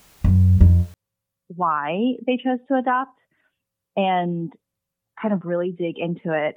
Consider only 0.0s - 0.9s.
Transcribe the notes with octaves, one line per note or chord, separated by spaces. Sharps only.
F#2
F2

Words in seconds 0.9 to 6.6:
why they chose to adopt. And kind of really dig into it.